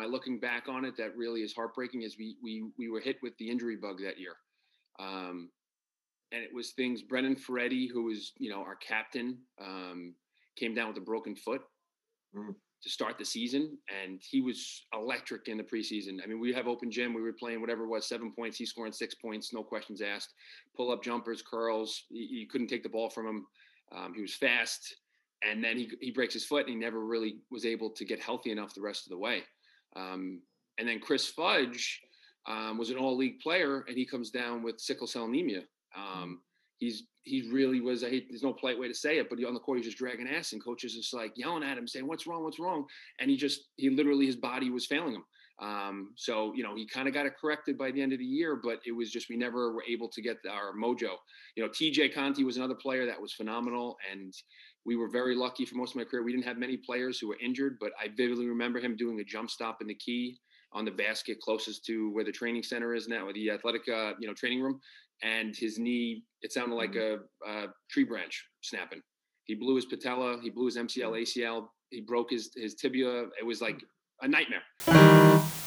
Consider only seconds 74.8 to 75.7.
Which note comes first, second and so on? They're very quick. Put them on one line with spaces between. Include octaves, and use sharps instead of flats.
E4 E3 D#3 G3